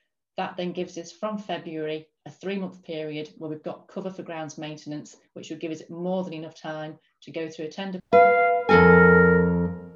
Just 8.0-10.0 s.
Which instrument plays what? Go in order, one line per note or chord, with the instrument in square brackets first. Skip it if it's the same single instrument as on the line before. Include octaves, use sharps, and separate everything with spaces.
[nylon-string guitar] B4 [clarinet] F5
[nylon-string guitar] F2 A4 G#5 [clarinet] A#4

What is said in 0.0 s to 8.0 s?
That then gives us from February a three month period where we've got cover for grounds maintenance, which will give us more than enough time to go through a tender